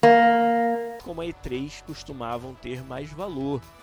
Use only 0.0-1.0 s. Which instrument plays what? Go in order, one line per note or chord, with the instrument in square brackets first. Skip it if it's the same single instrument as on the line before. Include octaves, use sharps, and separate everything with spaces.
[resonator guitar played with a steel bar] A#3